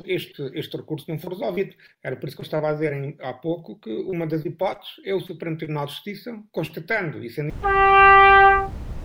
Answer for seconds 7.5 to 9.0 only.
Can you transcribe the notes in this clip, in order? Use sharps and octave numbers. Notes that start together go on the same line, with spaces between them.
G4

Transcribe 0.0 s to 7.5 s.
este, este recurso não for resolvido. Era por isso que eu estava a dizer em, há pouco que uma das hipóteses é o Supremo Tribunal de Justiça, constatando e sendo